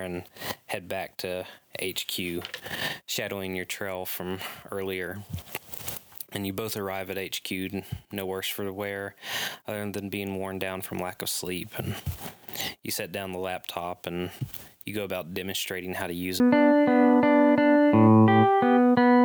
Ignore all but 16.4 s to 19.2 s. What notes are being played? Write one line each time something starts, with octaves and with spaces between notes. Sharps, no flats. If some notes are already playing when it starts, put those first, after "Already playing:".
Already playing: B3
D4
B3
D4
D4
A2
G4
B3
B3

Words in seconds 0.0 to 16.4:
and head back to HQ, shadowing your trail from earlier. And you both arrive at HQ, no worse for the wear, other than being worn down from lack of sleep. And you set down the laptop and you go about demonstrating how to use